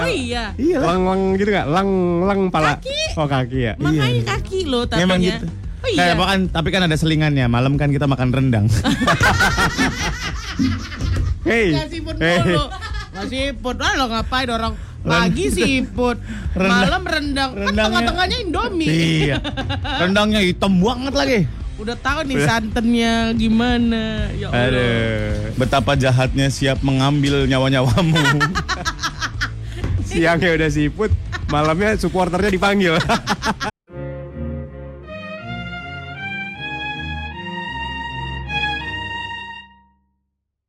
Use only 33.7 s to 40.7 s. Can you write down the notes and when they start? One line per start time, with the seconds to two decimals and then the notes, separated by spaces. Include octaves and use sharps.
33.91 C#2 C#3 F3
34.29 D#2 C#3 F3
34.67 C#2 C#3 F3
35.05 G2 F3 D#5
35.43 C2 A#2 F3 F5
35.82 F2 C#3 F3
36.19 G2 F3 G5
36.58 C#2 C3 D#3 G#5
36.96 D#2 D#3
37.34 G2 F3 A#5
37.72 C#2 C3 F3
38.10 C2 C3 F3
38.48 C#2 C3 D#3 G#5
38.85 G2 A#5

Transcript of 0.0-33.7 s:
oh iya Iyalah. Lang lang gitu nggak? Lang lang pala. Kaki. Oh kaki ya. makanya kaki lo Memang tatanya gitu. Oh iya Kayak apa kan, tapi kan ada selingannya. Malam kan kita makan rendang. Siput Hey. Nggak siput Lah lo ngapain orang Pagi siput Rendang. Malam rendang Kan Rendangnya- tengah-tengahnya Indomie iya. Rendangnya hitam banget lagi. Udah tahu nih santannya gimana Ya Allah Aduh. Betapa jahatnya siap mengambil nyawa-nyawamu. Siangnya udah siput, malamnya supporternya dipanggil.